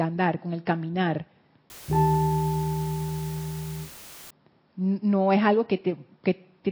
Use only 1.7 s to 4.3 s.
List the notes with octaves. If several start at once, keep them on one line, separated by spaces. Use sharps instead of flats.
D2 D#3 G4 A5